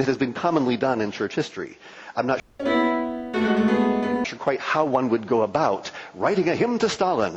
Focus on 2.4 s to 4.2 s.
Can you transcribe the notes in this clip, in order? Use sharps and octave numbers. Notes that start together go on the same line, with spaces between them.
C#4
B3 E4
A3 F#4
G#3
A3
B3 G#4
B3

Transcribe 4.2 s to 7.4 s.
sure quite how one would go about writing a hymn to Stalin